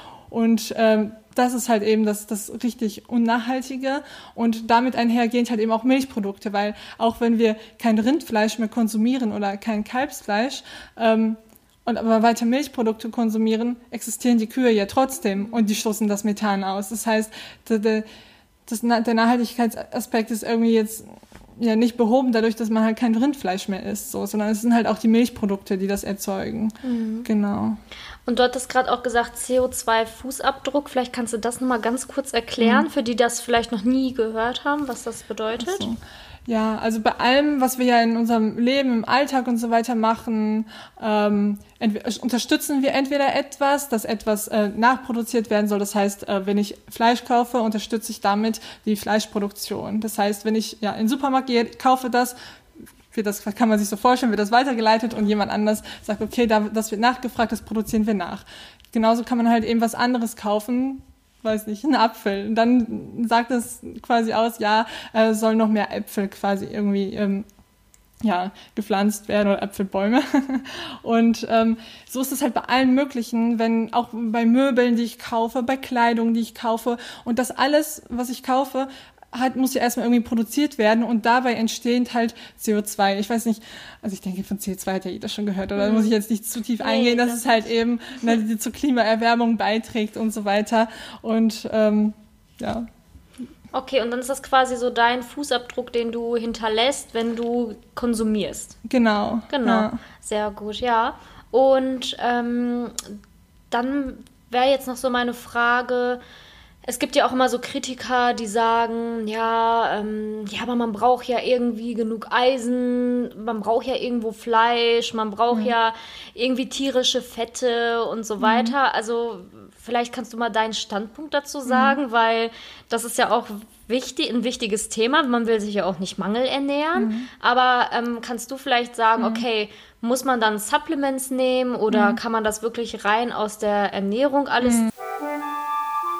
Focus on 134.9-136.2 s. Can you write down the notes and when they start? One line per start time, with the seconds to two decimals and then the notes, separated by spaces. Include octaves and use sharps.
134.98 G4 A4 B4 E5 F#5 G5
135.21 D4
135.41 G#5 A5 D6
136.03 F4 D6